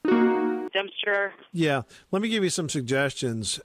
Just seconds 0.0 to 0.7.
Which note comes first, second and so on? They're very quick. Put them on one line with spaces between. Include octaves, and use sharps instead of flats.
D#4 F#4 A#3